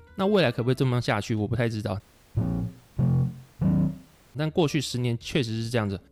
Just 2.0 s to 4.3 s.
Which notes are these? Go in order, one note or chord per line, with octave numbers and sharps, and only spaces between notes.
A#2 F3 C4
C3 F3 A3
D#3 F#3 A3 C4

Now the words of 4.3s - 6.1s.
但过去十年确实是这样子。